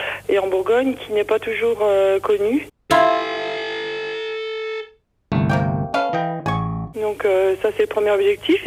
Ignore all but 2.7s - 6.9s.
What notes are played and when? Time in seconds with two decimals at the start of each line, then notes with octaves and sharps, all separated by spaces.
2.91 E4 F4 A4 G#5
5.32 G1 C2 A3
5.49 C3 A#3 G5
5.94 C#4 A4 B4 F5
6.13 E3 D#5 G5
6.46 A1 G#4 C#6